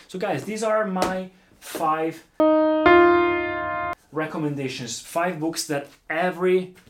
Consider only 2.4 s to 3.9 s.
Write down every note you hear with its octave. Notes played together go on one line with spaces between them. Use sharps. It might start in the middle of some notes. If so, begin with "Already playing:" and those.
Already playing: D#4
F4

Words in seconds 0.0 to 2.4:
So guys these are my five